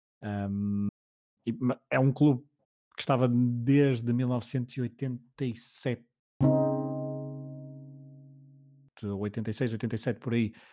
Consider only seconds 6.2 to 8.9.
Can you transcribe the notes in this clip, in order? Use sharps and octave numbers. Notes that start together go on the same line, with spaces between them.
C#3 C4 D#4